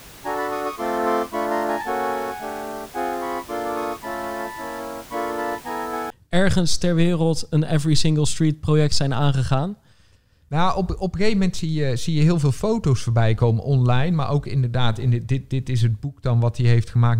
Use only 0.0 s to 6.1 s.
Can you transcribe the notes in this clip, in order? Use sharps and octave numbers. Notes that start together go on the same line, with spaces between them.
D4 F#4 A4 G#5 A#5
A5 B5
C#6 D#6
C#6 D#6
A3 C4 F4 A4 C6 D6
C6 D6
A3 D4 F4 B5 C#6
A#5 C6
G#5 A#5
A5
A#3 C#4 F#4 A4 F#5 G#5
A3 D4 G4
C4 F4 G#4 F#5 G#5
B5 C#6
A#3 D4 F4 A4 C6 D6
D6
C#6 D#6
A3 C#4 F4 A4 A5 B5
A#3 C#4 E4
A#3 D4 F4 A4 B5 C#6
A5 B5
B3 E4 A4 G#5 A#5
F#5 G#5